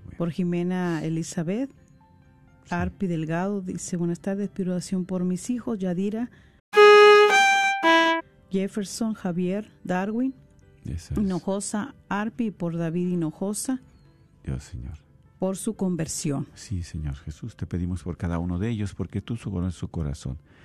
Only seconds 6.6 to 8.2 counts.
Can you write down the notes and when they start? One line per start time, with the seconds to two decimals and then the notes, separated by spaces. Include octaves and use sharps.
6.75 G#4
7.31 G5
7.84 E4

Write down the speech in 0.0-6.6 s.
bueno. por Jimena Elizabeth. Arpi Delgado dice, buenas tardes, pido oración por mis hijos, Yadira,